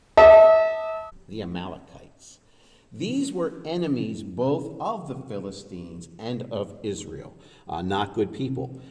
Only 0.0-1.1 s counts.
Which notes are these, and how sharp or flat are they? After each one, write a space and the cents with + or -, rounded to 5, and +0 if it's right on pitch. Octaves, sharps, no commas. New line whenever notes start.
E5 -35 A5 +0 D#6 -35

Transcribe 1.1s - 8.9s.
the Amalekites. These were enemies both of the Philistines and of Israel, uh, not good people.